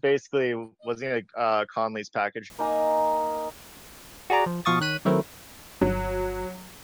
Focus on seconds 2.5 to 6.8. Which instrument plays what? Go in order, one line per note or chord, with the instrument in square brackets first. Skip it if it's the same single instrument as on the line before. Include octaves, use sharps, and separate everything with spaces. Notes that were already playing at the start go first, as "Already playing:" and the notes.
[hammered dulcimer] A#3 D#4 G#5 A#5
[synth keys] F#4 G#4 D5 A#5 D6
F3
B2 F3 F5 C#6 D#6 A6
D#3 C#5 F#6 B6 D#7
D#3 F#3 A3 C4 E4 A#4
[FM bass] G1 [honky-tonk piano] F#3